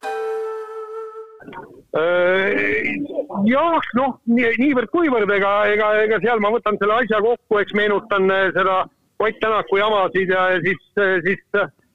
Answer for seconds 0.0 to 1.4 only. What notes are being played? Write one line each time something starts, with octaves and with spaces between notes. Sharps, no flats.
A4 B4 D#5 G5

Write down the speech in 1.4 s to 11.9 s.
Jah, noh, niivõrd-kuivõrd, ega, ega, ega seal ma võtan selle asja kokku, eks meenutan äh, seda Ott Tänaku jamasid ja siis, äh, siis äh,